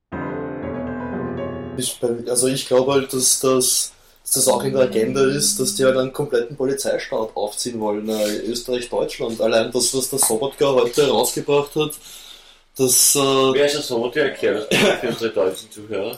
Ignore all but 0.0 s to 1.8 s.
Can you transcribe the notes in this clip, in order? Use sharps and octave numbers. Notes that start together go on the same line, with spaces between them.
F1 F2 D3 G3 C5
B4
C5
F1 E2 B2 C#5
C#5
C5
B4
F#1 E2 C3 F3 C5
C#5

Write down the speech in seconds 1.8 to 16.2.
bei- also ich glaube halt, dass das, dass das auch in der Agenda ist, dass die halt einen kompletten Polizeistaat aufziehen wollen, äh, Österreich, Deutschland. Allein das, was der Sobotka heute rausgebracht hat, dass äh, Wer ist das so? Der erklärt das für unsere deutschen Zuhörer.